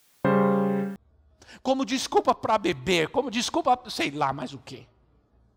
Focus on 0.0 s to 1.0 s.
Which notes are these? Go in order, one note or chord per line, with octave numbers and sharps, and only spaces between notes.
C#3 G3 C5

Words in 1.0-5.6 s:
como desculpa para beber, como desculpa, sei lá mais o que.